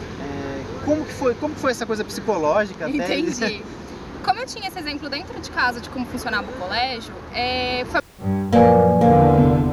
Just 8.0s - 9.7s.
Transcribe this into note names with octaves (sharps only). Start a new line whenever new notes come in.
G2
F#2 A#2 F3 A#3 B4 D5 G#5
E2 D3 A#3
G1 C3 B3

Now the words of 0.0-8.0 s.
É, como que foi? Como que foi essa coisa psicológica? Entendi. como eu tinha esse exemplo dentro de casa de como funcionava o colégio, é, foi